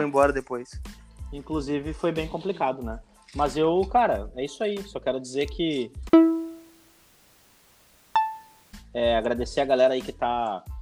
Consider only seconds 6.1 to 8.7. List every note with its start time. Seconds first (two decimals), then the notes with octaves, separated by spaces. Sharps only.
6.13 E4
8.16 A5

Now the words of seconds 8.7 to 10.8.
é, agradecer a galera aí que tá